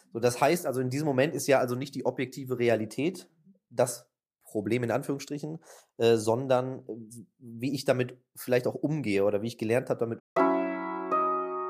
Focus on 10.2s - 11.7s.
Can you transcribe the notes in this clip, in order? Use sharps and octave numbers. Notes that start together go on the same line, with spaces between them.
F#3 C#4 E4 E5
D#5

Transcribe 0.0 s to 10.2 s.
So, das heißt also, in diesem Moment ist ja also nicht die objektive Realität das Problem in Anführungsstrichen, äh, sondern äh, wie ich damit vielleicht auch umgehe oder wie ich gelernt habe, damit